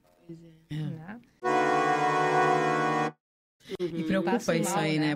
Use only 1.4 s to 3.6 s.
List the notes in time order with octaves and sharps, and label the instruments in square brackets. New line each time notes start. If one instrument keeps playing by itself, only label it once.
[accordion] D3 D#3 A#3 F#4 B4